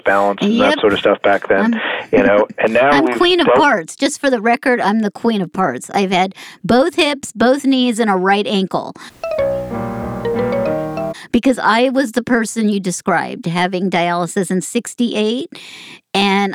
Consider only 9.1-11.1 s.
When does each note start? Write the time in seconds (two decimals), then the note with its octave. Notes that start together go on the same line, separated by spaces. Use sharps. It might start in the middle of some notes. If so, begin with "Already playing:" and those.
9.24 E5
9.31 D#5
9.38 B1 C#5
9.70 A#2 G3 A#3
10.02 B1
10.25 A#4
10.34 A#2 G3 A#3 B4
10.52 C#5
10.66 D#3 D#5
10.97 G3 E5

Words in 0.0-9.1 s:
balance and Yep. that sort of stuff back then. I'm- you know, and now I'm queen of parts. Just for the record, I'm the queen of parts. I've had both hips, both knees, and a right ankle